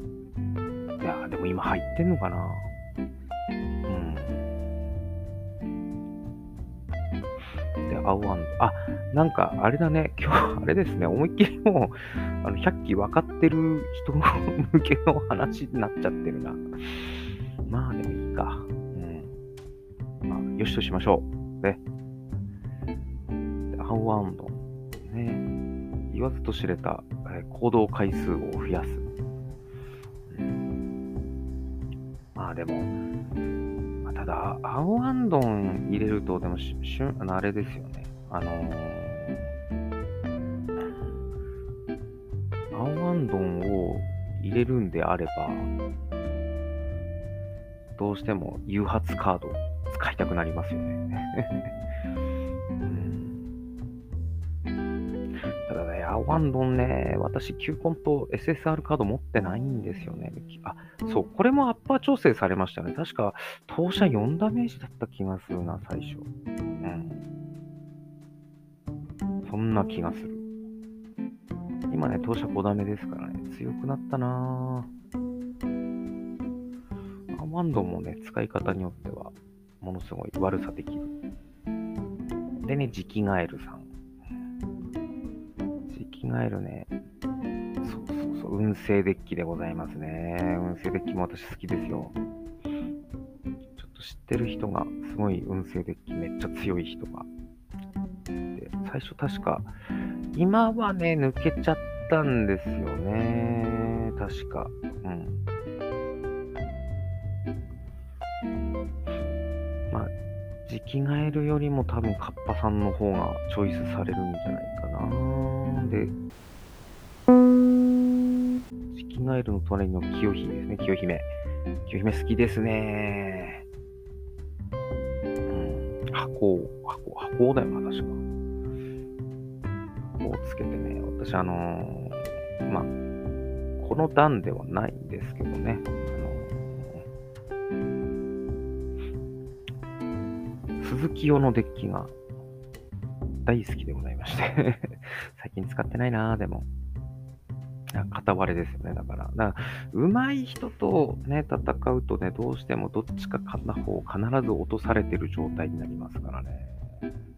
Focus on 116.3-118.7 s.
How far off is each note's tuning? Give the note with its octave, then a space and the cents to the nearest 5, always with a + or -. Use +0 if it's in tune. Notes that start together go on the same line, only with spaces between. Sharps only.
B3 +20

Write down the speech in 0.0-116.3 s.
いや、でも今入ってんのかなうん。で、青ワンド。あ、なんか、あれだね。今日、あれですね。思いっきりもう、あの、100期分かってる人向 けの話になっちゃってるな。まあ、でも。よしとしましょう。ね。青ワンド。ね。言わずと知れた、え行動回数を増やす。うんまあでも、まあ、ただ、アンワンドン入れると、でもし、しゅあのあれですよね。あのー、青アンドンを入れるんであれば、どうしても誘発カード使いたくなりますよね。ただね、青アンドンね、私、球根と SSR カード持ってないんですよね。あ、そう、これもアッパー調整されましたね。確か、投射4ダメージだった気がするな、最初。うん。そんな気がする。今ね、投射5ダメですからね、強くなったなぁ。アワンドンもね、使い方によっては、ものすごい悪さできる。でね、磁気ガエルさん。磁気ガエルね、そうそうそう、運勢デッキでございますね。運勢デッキも私好きですよ。ちょっと知ってる人が、すごい運勢デッキめっちゃ強い人が。で、最初確か、今はね、抜けちゃったんですよね。確か。うん。磁気ガエルよりも多分カッパさんの方がチョイスされるんじゃないかな。で、